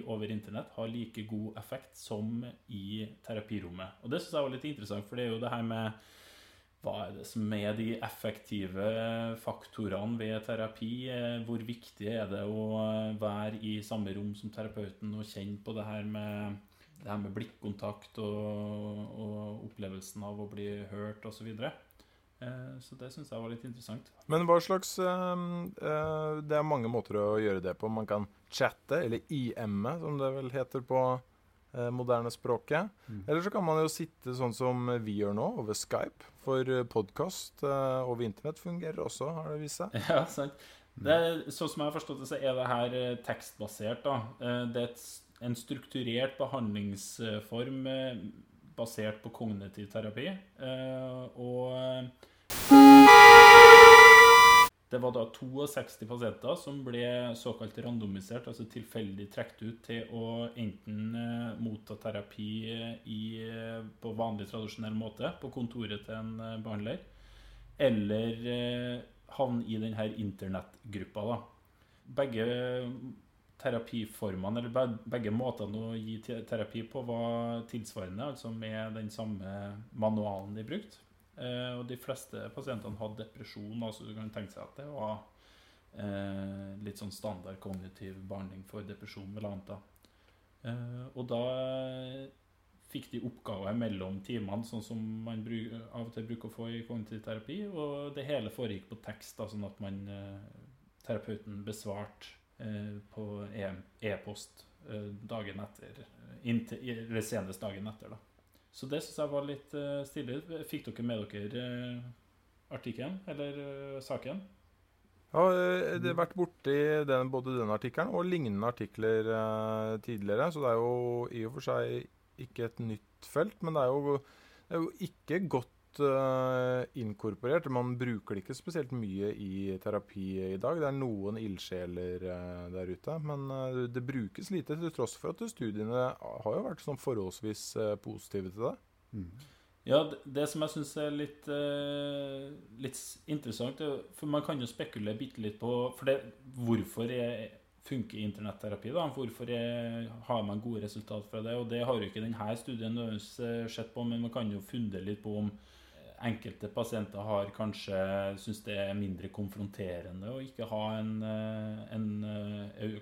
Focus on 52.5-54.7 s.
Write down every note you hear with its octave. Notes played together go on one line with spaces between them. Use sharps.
C#4 G#4
A#4 B5 D6 B6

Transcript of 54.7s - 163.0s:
det var da 62 pasienter som ble såkalt randomisert, altså tilfeldig trukket ut til å enten motta terapi i, på vanlig, tradisjonell måte på kontoret til en eh, behandler, eller havne i denne internettgruppa. begge terapiformene, eller begge måtene å gi terapi på, var tilsvarende, altså med den samme manualen de brukte. Eh, og de fleste pasientene hadde depresjon, altså du kan tenke seg at det var eh, litt sånn standard kognitiv behandling for depresjon, eller annet. Eh, og da fikk de oppgaver mellom timene, sånn som man av og til bruker å få i kognitiv terapi, og det hele foregikk på tekst, da, sånn at man terapeuten besvart eh, på e- e-post eh, dagen etter. eh, Inntil, eller senest dagen etter, da. Så det syns jeg var litt eh, stilig. Fikk dere med dere eh, artikkelen, eller eh, saken? Ja, eh, det har vært borti den, både den artikkelen og lignende artikler eh, tidligere, så det er jo i og for seg ikke et nytt felt, men det er jo, det er jo ikke godt eh, inkorporert. Man bruker det ikke spesielt mye i terapi i dag. Det er noen ildsjeler uh, der ute, men uh, det brukes lite, til tross for at studiene har jo vært sånn forholdsvis positive til det. Ja, det, det som jeg syns er litt, litt interessant er, For man kan jo spekulere bitte litt på for det, hvorfor er, funker internetterapi. da, Hvorfor har man gode resultat fra det? og Det har jo ikke denne studien sett på, men man kan jo funde litt på om enkelte pasienter har kanskje syns det er mindre konfronterende å ikke ha en, eh, en eh,